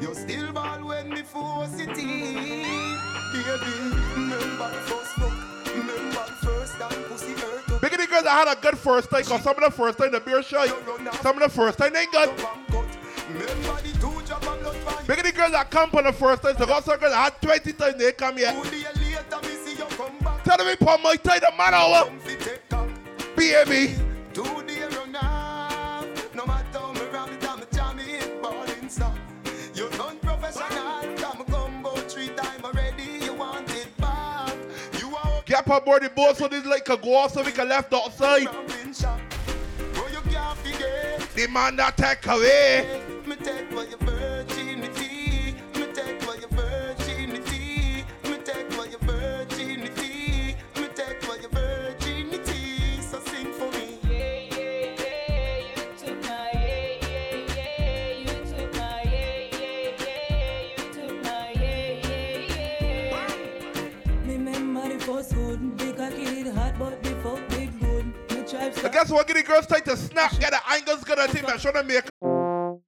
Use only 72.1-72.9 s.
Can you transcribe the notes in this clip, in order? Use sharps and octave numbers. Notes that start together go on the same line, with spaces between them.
C3 F3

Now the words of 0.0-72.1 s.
You still ball when me force it in. Baby, remember the first fuck. Remember the first time pussy hurt up. Big girls that had a good first time, cause some of the first time the beer shy. Some of the first time they ain't good. Remember the two job and blood fight. Big of the girls that come for the first time, so got girls that had 20 times they come here. Two days later, me see you come back. Tell me put my tie the man over. Come fi take cock. Baby. Two day run off. No matter how me ram it, I'm a jam it, ballin' stop. You unprofessional. Come combo three time already. You want it back. You are Get up aboard the boat so this like can go off so we can left outside. ramping shop. You can't forget. The man that take away. Me take girls tight to snap, get the angles good, I think make sure they make it